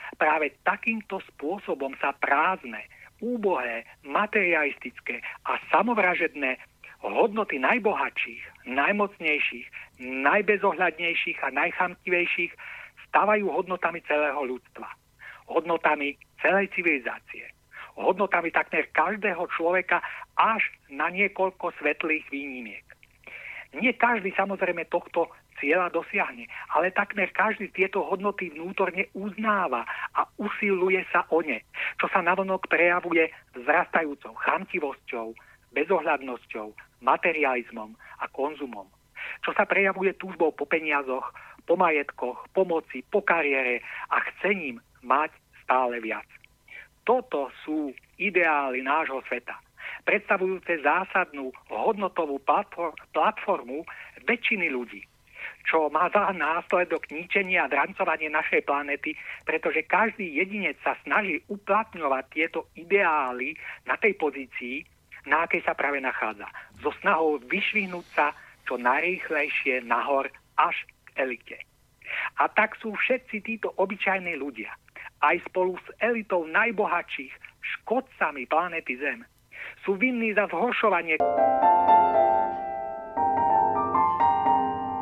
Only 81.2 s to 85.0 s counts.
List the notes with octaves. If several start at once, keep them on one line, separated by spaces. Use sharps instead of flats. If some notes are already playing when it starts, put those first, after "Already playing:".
Already playing: A4 C5 D5 F5
E5 G5
F5 A5
F5 A5
E5 G5
G5 A#5
G5 A#5
A5
G5 A#5
A#5 D6
A5 C6
G5 A#5
G5 A#5